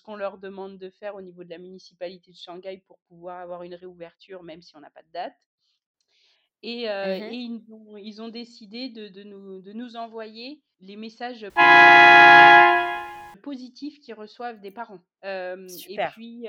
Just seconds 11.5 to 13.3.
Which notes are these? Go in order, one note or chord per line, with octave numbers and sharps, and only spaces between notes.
F4 G#5 B5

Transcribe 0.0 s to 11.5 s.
qu'on leur demande de faire au niveau de la municipalité de Shanghai pour pouvoir avoir une réouverture, même si on n'a pas de date. Et, euh, mmh et ils, ont, ils, ont, décidé de, de, nous, de, nous, envoyer les messages